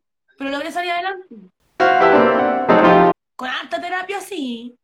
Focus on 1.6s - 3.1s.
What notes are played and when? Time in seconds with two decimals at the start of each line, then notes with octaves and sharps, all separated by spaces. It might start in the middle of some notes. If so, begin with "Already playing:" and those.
1.80 E4 F#4 C5 F5
2.00 E4 G4 B4 E5 A5 E6
2.13 A#3 C4 D4
2.39 F#5
2.68 F#3 A3 C4 D#4 G#4 A4
2.82 F3 D#4 F4 G4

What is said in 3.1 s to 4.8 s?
Con alta terapia, sí.